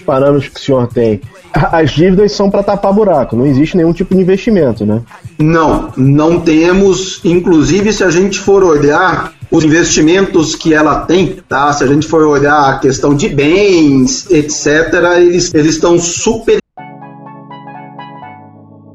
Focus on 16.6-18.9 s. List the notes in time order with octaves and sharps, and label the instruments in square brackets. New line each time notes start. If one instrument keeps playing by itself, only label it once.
[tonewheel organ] C#3 E3 G#3 C#4 [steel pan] F#5 A5
[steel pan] G#5 B5
A5 C#6
G#5 B5
G#5
F#5 A5
G#5 B5
B5
[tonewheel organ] G#2 D#3 A3 C#4 [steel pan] F#5 A5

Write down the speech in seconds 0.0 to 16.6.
parâmetros que o senhor tem, as dívidas são para tapar buraco, não existe nenhum tipo de investimento, né? Não, não temos. Inclusive, se a gente for olhar os investimentos que ela tem, tá? Se a gente for olhar a questão de bens, etc., eles, eles estão super